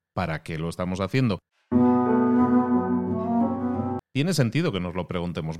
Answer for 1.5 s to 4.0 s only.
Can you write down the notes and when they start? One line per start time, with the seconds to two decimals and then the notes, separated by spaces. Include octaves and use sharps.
1.72 B2 B3
2.06 A3
2.39 B2
2.73 F#3
3.07 B2 A3
3.23 A#3
3.40 C4 C#4
3.58 B3
3.74 B2 C4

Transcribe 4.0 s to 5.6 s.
Tiene sentido que nos lo preguntemos.